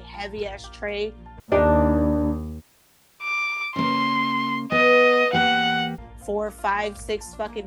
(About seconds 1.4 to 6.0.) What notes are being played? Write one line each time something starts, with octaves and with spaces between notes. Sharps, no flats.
D#2 D4 D#4 G4
D6
C#3 A#3 C6
B3 D#5
E2 A#3 G4 F#5